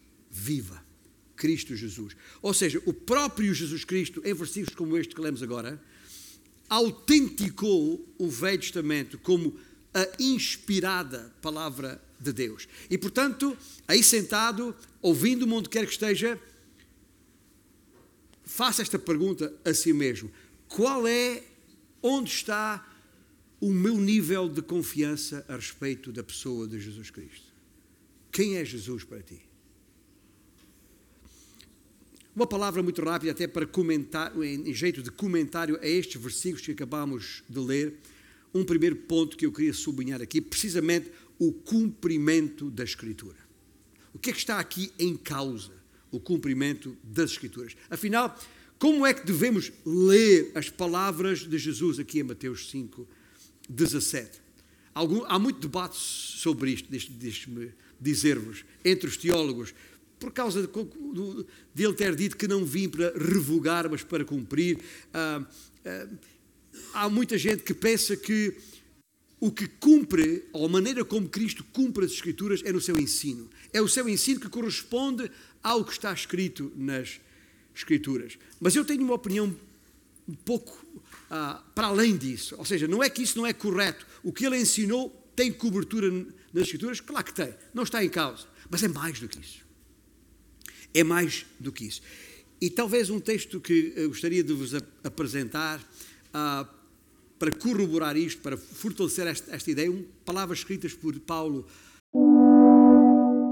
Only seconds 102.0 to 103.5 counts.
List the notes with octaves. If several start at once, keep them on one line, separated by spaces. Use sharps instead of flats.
B3 D4